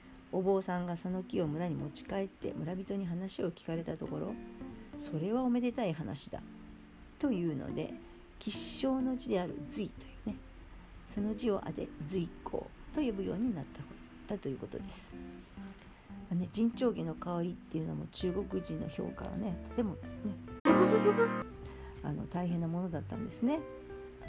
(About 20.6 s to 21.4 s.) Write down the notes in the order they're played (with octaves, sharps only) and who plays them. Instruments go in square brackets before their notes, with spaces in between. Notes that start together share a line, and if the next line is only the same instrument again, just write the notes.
[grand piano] A#2 G3 C4 D#4 [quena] E4
[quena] F#4
A4
G#4
A#4